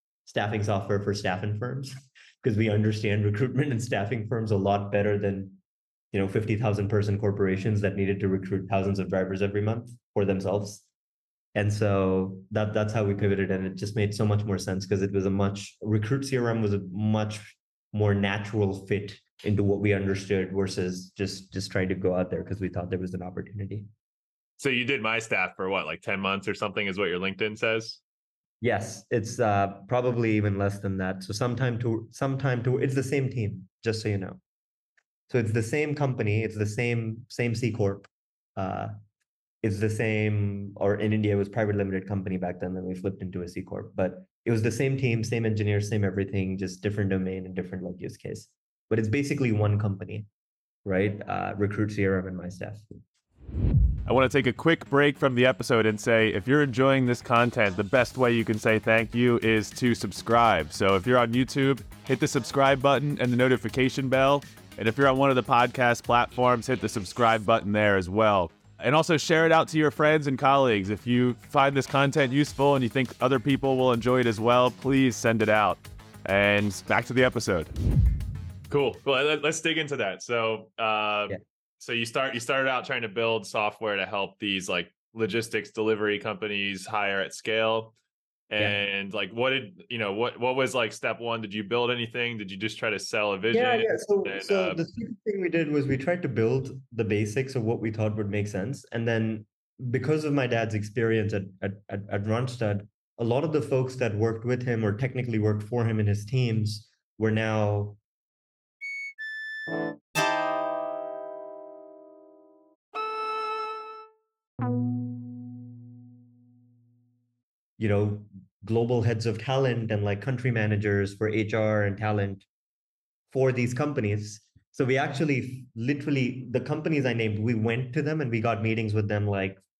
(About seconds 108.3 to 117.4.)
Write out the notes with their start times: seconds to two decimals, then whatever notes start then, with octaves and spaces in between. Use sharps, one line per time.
108.82 C#7
109.19 A6
109.67 A2 D3 E3
110.15 D#4 E4 G4 C5 D#5 A5
112.95 A4 E6
114.59 A#2 B3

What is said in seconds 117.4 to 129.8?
you know, global heads of talent and like country managers for HR and talent for these companies. So we actually literally the companies I named, we went to them and we got meetings with them like